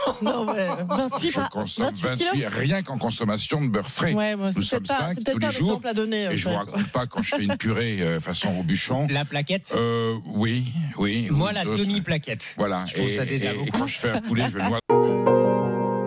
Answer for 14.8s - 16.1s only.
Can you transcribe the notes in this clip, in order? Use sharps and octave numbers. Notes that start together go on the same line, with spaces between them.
B2 G#4 A#4
G3
B2 A#4 C5
G3
B2
G3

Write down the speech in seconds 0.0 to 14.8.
Non, ouais, 28, je par- consomme 28 28, kilos rien qu'en consommation de beurre frais. Ouais, moi, Nous c'est sommes peut-être pas, cinq c'est peut-être tous pas les un jours. exemple à donner. Et je euh, vous raconte pas quand je fais une purée euh, façon Robuchon. La plaquette? Euh, oui, oui. Moi, la demi-plaquette. Voilà. Je trouve et, ça déjà et- et quand je fais un poulet, je le noie